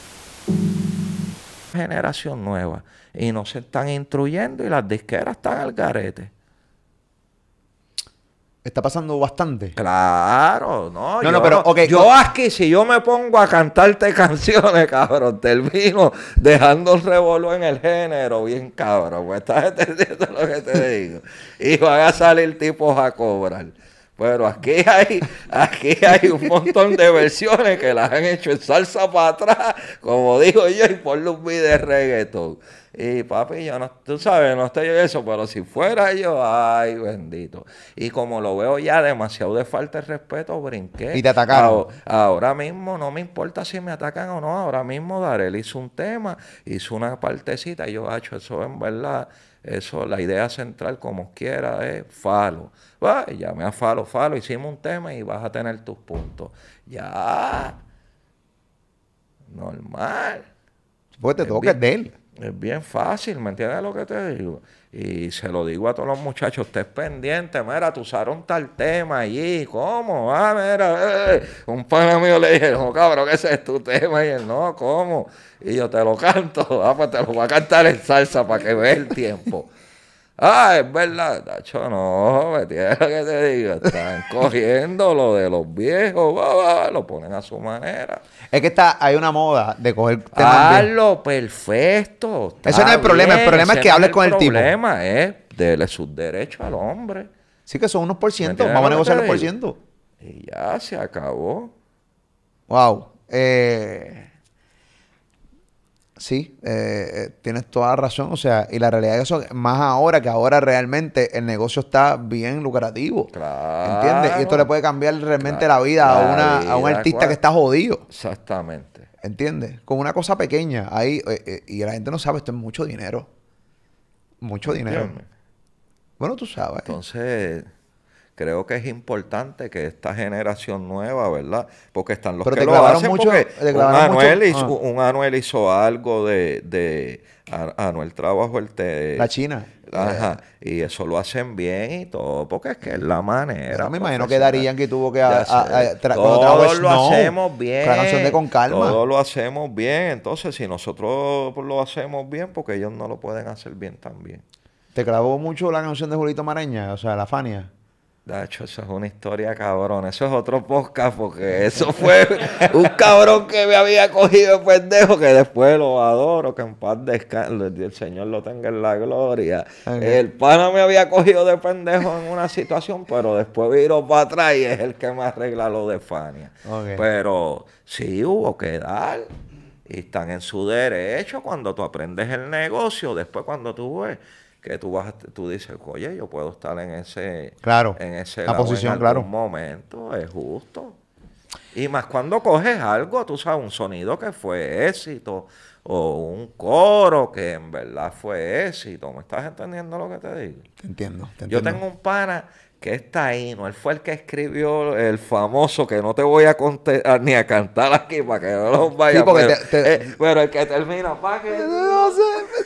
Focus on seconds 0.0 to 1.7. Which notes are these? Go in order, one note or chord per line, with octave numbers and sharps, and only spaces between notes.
G2 D#3 E3 F#3 G#3